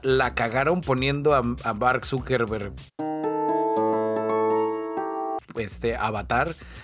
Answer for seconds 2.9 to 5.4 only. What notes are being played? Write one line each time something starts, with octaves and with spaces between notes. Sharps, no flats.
D#3
A4
E4
A2
E4
A4
C#6
A#5
G4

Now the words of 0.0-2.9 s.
la cagaron poniendo a, a Mark Zuckerberg,